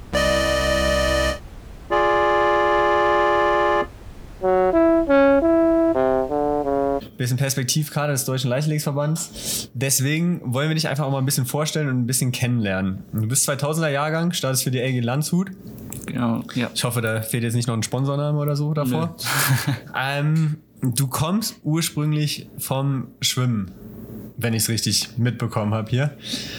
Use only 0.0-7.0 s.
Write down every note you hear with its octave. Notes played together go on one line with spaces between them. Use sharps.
C2 D5 D#5
F4 G#4 D5
F#3
E4
C#4
E4
C3
D3
C#3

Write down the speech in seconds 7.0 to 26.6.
Bisschen Perspektivkarte des Deutschen Leichtathletiksverbands. Deswegen wollen wir dich einfach auch mal ein bisschen vorstellen und ein bisschen kennenlernen. Du bist 2000er Jahrgang, startest für die LG Landshut. Genau, ja. Ich hoffe, da fehlt jetzt nicht noch ein Sponsorname oder so davor. ähm, du kommst ursprünglich vom Schwimmen, wenn ich es richtig mitbekommen habe hier.